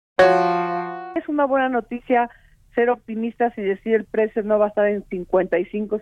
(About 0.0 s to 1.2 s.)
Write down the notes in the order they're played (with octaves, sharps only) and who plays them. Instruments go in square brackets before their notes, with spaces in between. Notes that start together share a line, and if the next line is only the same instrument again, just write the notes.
[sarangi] F3 [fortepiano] F#4 [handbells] C#5